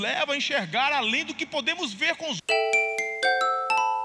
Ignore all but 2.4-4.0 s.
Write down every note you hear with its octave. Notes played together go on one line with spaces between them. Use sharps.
A4 E5 G5 E7
D7
C7
C5 F#5 G6
E6
A5
B5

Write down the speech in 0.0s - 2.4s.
leva a enxergar além do que podemos ver com os